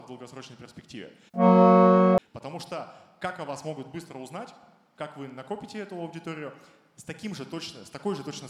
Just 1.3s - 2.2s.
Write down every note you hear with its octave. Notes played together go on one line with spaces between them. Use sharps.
F#3 A#3